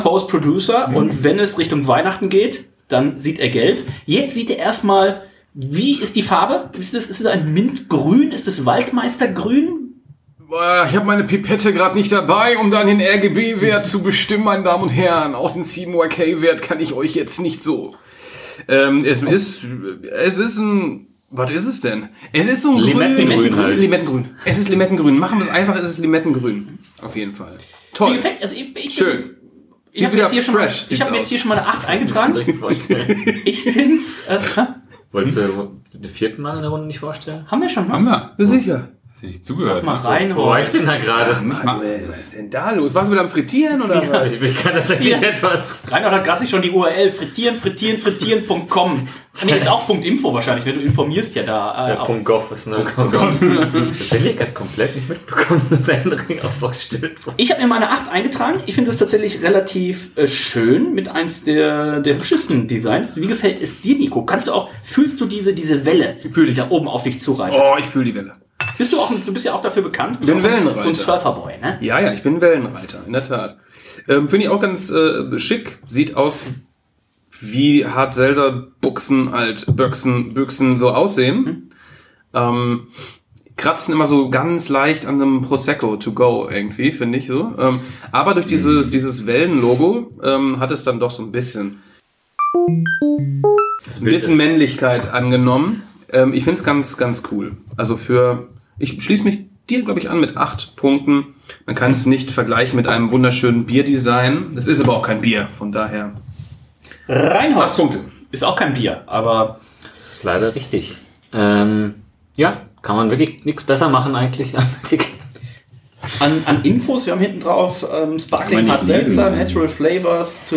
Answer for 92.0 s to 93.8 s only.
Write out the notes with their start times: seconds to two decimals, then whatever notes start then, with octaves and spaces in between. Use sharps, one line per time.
92.39 D6
92.55 F4
92.68 E3
92.86 G6
93.02 D4
93.18 C#3
93.44 G#4
93.58 E6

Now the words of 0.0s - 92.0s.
Post Producer. Mhm. Und wenn es Richtung Weihnachten geht, dann sieht er gelb. Jetzt sieht er erstmal, wie ist die Farbe? Ist es, ist es ein Mintgrün? Ist es Waldmeistergrün? Ich habe meine Pipette gerade nicht dabei, um dann den RGB-Wert zu bestimmen, meine Damen und Herren. Auch den 7K-Wert kann ich euch jetzt nicht so ähm, es ist, es ist ein, was ist es denn? Es ist so ein Limettengrün, Limettengrün halt. Limettengrün. Es ist Limettengrün. Machen wir es einfach, es ist Limettengrün. Auf jeden Fall. Toll. Mir gefällt, also ich, ich Schön. Ich habe jetzt, hier schon mal, ich hab mir jetzt hier schon mal eine 8 eingetragen. ich find's. Äh, Wolltest du den vierten Mal in der Runde nicht vorstellen? Haben wir schon mal. Haben wir. Sicher. Du nicht zugehört? Sag mal rein. Wo war ich denn da gerade? Was ist denn da los? Warst du wieder am Frittieren oder ja, was? Ich bin gerade tatsächlich Ja. etwas. Reinhard hat gerade sich schon die URL frittieren, frittieren, frittieren.com. Nee, ist auch .info wahrscheinlich, ne? Du informierst ja da. Äh, Ja, auch. Punkt .gov ist ne? Tatsächlich gerade komplett nicht mitbekommen, dass Änderung aufgestellt wurde. Ich habe mir meine 8 eingetragen. Ich finde das tatsächlich relativ äh, schön mit eins der, der hübschesten Designs. Wie gefällt es dir, Nico? Kannst du auch, fühlst du diese, diese Welle, Fühl die ich. da oben auf dich zureitet? Oh, ich fühle die Welle. Bist du auch, du bist ja auch dafür bekannt. Du Bin bist auch so ein- Wellenreiter. so ein Surferboy, ne? Ja, ja, ich bin Wellenreiter, in der Tat. Ähm, Finde ich auch ganz äh, schick. Sieht aus, wie hart Selser Buchsen, halt Büchsen, Büchsen so aussehen. Ähm, kratzen immer so ganz leicht an einem Prosecco to go irgendwie, finde ich so. Ähm, aber durch dieses, dieses Wellenlogo ähm, hat es dann doch so ein bisschen,